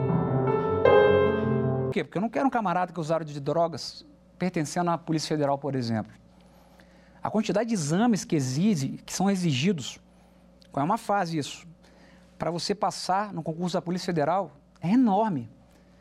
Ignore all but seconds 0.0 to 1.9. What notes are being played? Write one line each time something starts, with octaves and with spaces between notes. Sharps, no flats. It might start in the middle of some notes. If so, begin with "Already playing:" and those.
Already playing: F#1 F#2 C3 A4
E2
C3
C#3 A4
F#2
C#3 G#4 C5
F#2
A3
C3
C3